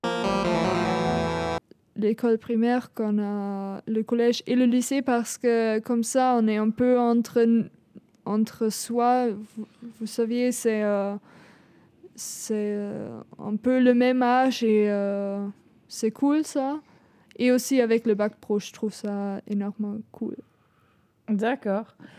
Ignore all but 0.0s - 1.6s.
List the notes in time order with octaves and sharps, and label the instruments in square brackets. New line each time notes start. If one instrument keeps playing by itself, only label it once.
[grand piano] F3 [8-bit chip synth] A#3
[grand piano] A1 [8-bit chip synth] G3
[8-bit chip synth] F3 [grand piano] A3
[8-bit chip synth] E3
[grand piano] A2 [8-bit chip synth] F#3
[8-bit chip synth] F3
[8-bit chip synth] E3 [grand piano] F#3
[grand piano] E2
A3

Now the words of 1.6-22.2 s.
l'école primaire, qu'on a le collège et le lycée, parce que comme ça, on est un peu entre entre soi. Vous, vous saviez, c'est euh, c'est euh, un peu le même âge et euh, c'est cool ça. Et aussi avec le bac pro, je trouve ça énormément cool. D'accord.